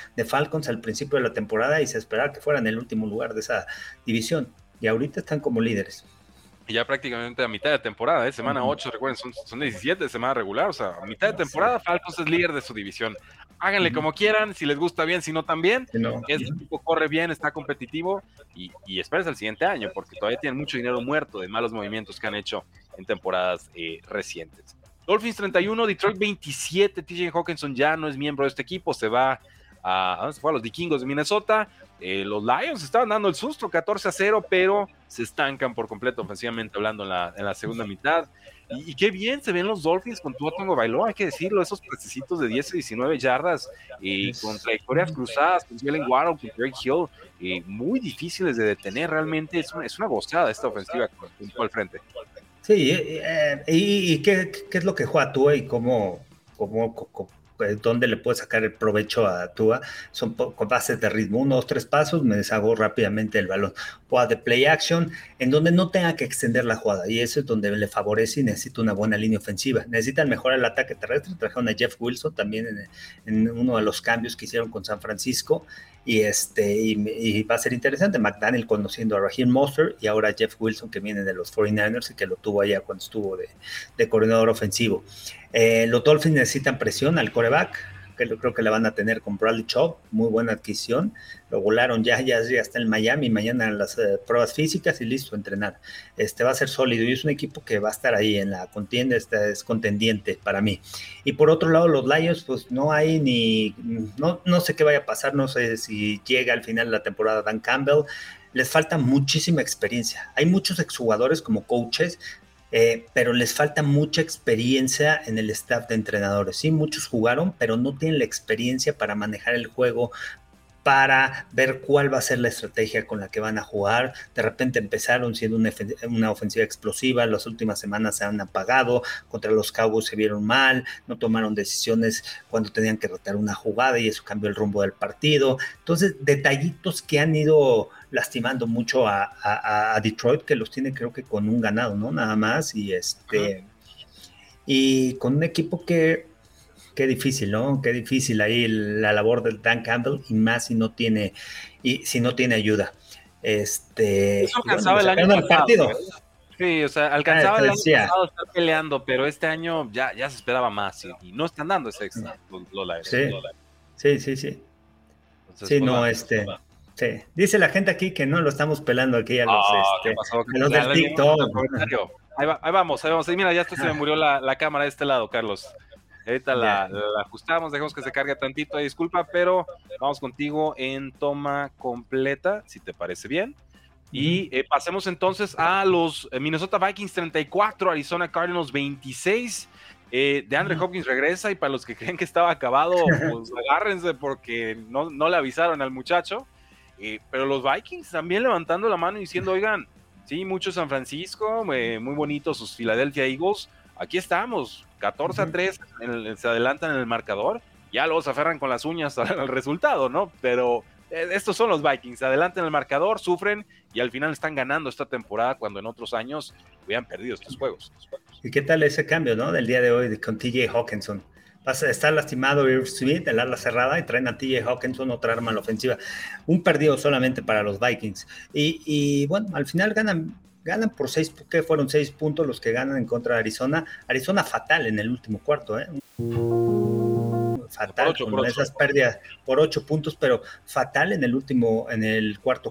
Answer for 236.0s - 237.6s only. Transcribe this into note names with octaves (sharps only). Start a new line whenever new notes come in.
A#2
A#2
F4
G#3
A#2
F4
A#2
F4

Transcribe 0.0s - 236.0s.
de Falcons al principio de la temporada y se esperaba que fueran el último lugar de esa división. Y ahorita están como líderes. Y ya prácticamente a mitad de temporada, ¿eh? semana 8, recuerden, son, son 17 de semana regular, o sea, a mitad de temporada Falcons es líder de su división. Háganle como quieran, si les gusta bien, si no también. No. Este equipo corre bien, está competitivo y, y espérense el siguiente año, porque todavía tienen mucho dinero muerto de malos movimientos que han hecho en temporadas eh, recientes. Dolphins 31, Detroit 27, TJ Hawkinson ya no es miembro de este equipo, se va a, ¿a, fue? a los vikingos de Minnesota. Eh, los Lions estaban dando el susto, 14 a 0, pero se estancan por completo ofensivamente hablando en la, en la segunda mitad. Y, qué bien se ven los Dolphins con Tua Tongo Bailó, hay que decirlo, esos precisitos de 10 y 19 yardas y con trayectorias cruzadas, con Jalen Waddle, con Greg Hill, eh, muy difíciles de detener realmente. Es una, es una gozada esta ofensiva con, con al frente. Sí, eh, y, qué, es lo que juega Tua y cómo, cómo, pues, dónde le puede sacar el provecho a Tua. Son con bases de ritmo, uno, dos, tres pasos, me deshago rápidamente el balón. Jugada de play action, en donde no tenga que extender la jugada, y eso es donde le favorece y necesita una buena línea ofensiva. Necesitan mejorar el ataque terrestre, trajeron a Jeff Wilson también en, uno de los cambios que hicieron con San Francisco, y, este, y, va a ser interesante. McDaniel conociendo a Raheem Monster y ahora Jeff Wilson que viene de los 49ers y que lo tuvo allá cuando estuvo de coordinador ofensivo. Eh, los Dolphins necesitan presión al coreback que yo creo que la van a tener con Bradley Chubb, muy buena adquisición. Lo volaron ya, ya, ya está en Miami, mañana las eh, pruebas físicas y listo entrenar. Este va a ser sólido y es un equipo que va a estar ahí en la contienda, este es contendiente para mí. Y por otro lado, los Lions, pues no hay ni, no, no sé qué vaya a pasar, no sé si llega al final de la temporada Dan Campbell les falta muchísima experiencia. Hay muchos exjugadores como coaches eh, pero les falta mucha experiencia en el staff de entrenadores. Sí, muchos jugaron, pero no tienen la experiencia para manejar el juego, para ver cuál va a ser la estrategia con la que van a jugar. De repente empezaron siendo una, ofensiva explosiva, las últimas semanas se han apagado, contra los Cowboys se vieron mal, no tomaron decisiones cuando tenían que rotar una jugada y eso cambió el rumbo del partido. Entonces, detallitos que han ido lastimando mucho a, Detroit, que los tiene creo que con un ganado, ¿no? Nada más. Y este. Y con un equipo que. Qué difícil, ¿no? Qué difícil ahí la labor del Dan Campbell, y más si no tiene, y si no tiene ayuda. Este. Eso alcanzaba el año Partido. ¿eh? Sí, o sea, alcanzaba ah, el año pasado estar peleando, pero este año ya, ya se esperaba más y, no están dando ese extra, sí. sí, sí, sí. sí, pues no, este. Dice la gente aquí que no lo estamos pelando aquí a los, ah, este, los del TikTok. Ahí, vamos, ahí vamos. Y mira, ya se me murió la, cámara de este lado, Carlos. Ahorita la, ajustamos, dejamos que se cargue tantito, disculpa, pero vamos contigo en toma completa, si te parece bien. Y eh, pasemos entonces a los eh, Minnesota Vikings 34, Arizona Cardinals 26. Eh, de Andre Hopkins regresa y para los que creen que estaba acabado, pues agárrense porque no, no le avisaron al muchacho. Pero los Vikings también levantando la mano y diciendo, oigan, sí, mucho San Francisco, muy bonito sus Philadelphia Eagles. Aquí estamos, 14 a 3, se adelantan en el marcador. Ya los aferran con las uñas al resultado, ¿no? Pero eh, estos son los Vikings, adelantan el marcador, sufren y al final están ganando esta temporada cuando en otros años hubieran perdido estos juegos. ¿Y qué tal ese cambio, no? Del día de hoy con TJ Hawkinson. Está lastimado Irv Smith, el ala cerrada, y traen a TJ Hawkinson, otra arma en la ofensiva. Un perdido solamente para los Vikings. Y, y bueno, al final ganan ganan por seis, que fueron seis puntos los que ganan en contra de Arizona. Arizona fatal en el último cuarto, ¿eh?